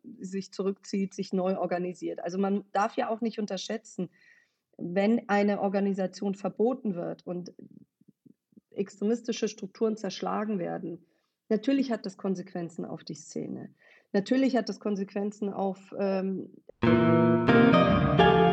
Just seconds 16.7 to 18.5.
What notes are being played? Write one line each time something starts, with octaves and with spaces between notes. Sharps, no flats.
A#2 E3
C3 D#3 A#3
F3 D5 D#5
C#2 G2
D2
F3 G4 A4 F5 G#5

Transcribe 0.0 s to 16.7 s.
sich zurückzieht, sich neu organisiert. Also man darf ja auch nicht unterschätzen, wenn eine Organisation verboten wird und extremistische Strukturen zerschlagen werden, natürlich hat das Konsequenzen auf die Szene. Natürlich hat das Konsequenzen auf ähm,